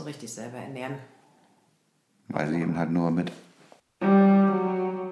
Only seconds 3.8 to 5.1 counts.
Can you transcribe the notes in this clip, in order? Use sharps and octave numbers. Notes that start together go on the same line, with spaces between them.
G3
F#3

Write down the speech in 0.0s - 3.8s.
richtig selber ernähren. Weil sie eben halt nur mit